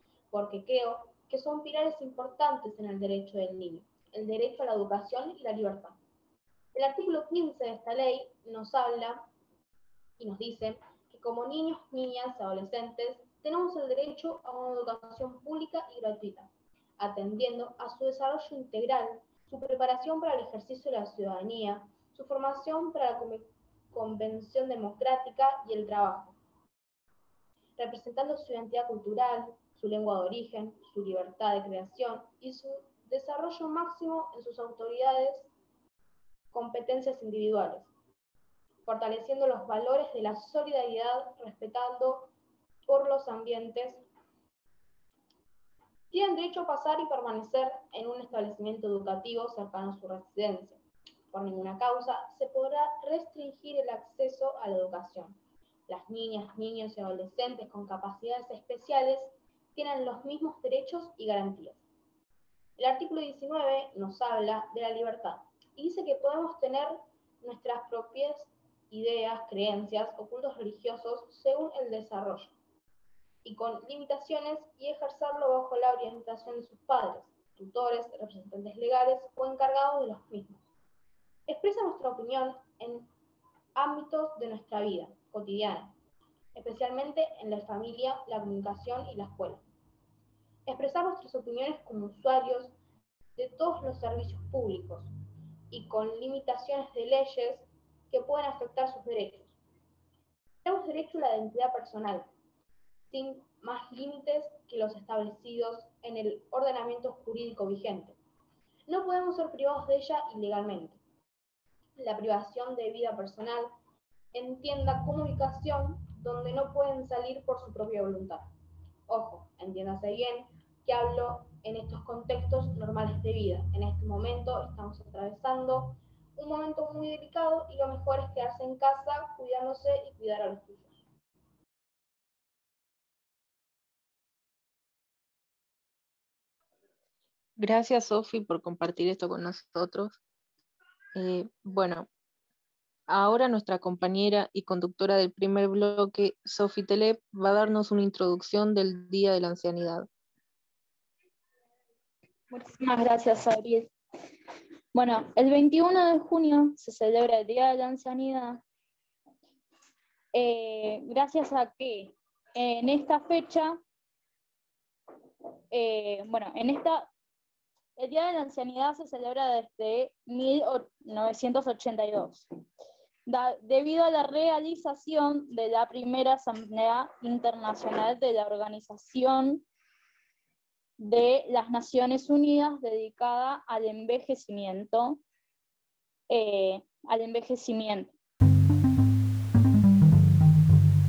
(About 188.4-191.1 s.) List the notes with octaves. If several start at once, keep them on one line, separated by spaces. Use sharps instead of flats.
G2 D3 C4
D4
C4
G#2 C4
G#2 A#3
C4
G#3
G3
D#3
G2 D3 F3
D#3
G2 D3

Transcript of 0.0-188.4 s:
porque creo que son pilares importantes en el derecho del niño, el derecho a la educación y la libertad. El artículo 15 de esta ley nos habla y nos dice que como niños, niñas adolescentes tenemos el derecho a una educación pública y gratuita, atendiendo a su desarrollo integral, su preparación para el ejercicio de la ciudadanía, su formación para la convención democrática y el trabajo, representando su identidad cultural, su lengua de origen, su libertad de creación y su desarrollo máximo en sus autoridades, competencias individuales, fortaleciendo los valores de la solidaridad, respetando por los ambientes tienen derecho a pasar y permanecer en un establecimiento educativo cercano a su residencia. Por ninguna causa se podrá restringir el acceso a la educación. Las niñas, niños y adolescentes con capacidades especiales tienen los mismos derechos y garantías. El artículo 19 nos habla de la libertad y dice que podemos tener nuestras propias ideas, creencias o cultos religiosos según el desarrollo y con limitaciones y ejercerlo bajo la orientación de sus padres, tutores, representantes legales o encargados de los mismos. Expresa nuestra opinión en ámbitos de nuestra vida cotidiana, especialmente en la familia, la comunicación y la escuela. Expresar nuestras opiniones como usuarios de todos los servicios públicos y con limitaciones de leyes que pueden afectar sus derechos. Tenemos derecho a la identidad personal, sin más límites que los establecidos en el ordenamiento jurídico vigente. No podemos ser privados de ella ilegalmente. La privación de vida personal entienda como ubicación donde no pueden salir por su propia voluntad. Ojo, entiéndase bien que hablo en estos contextos normales de vida. En este momento estamos atravesando un momento muy delicado y lo mejor es quedarse en casa cuidándose y cuidar a los tuyos. Gracias, Sofi, por compartir esto con nosotros. Eh, bueno, ahora nuestra compañera y conductora del primer bloque, Sofi Telep, va a darnos una introducción del Día de la Ancianidad. Muchísimas gracias, Abril. Bueno, el 21 de junio se celebra el Día de la Ancianidad, eh, gracias a que en esta fecha, eh, bueno, en esta el Día de la Ancianidad se celebra desde 1982, debido a la realización de la primera Asamblea Internacional de la Organización de las Naciones Unidas dedicada al envejecimiento. Eh, al envejecimiento.